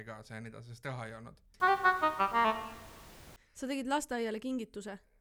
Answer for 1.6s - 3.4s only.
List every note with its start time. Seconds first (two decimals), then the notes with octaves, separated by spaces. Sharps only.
1.62 F#4
1.68 G4
1.85 F#4
2.02 D#4
2.19 G3
2.33 A#3
2.45 A3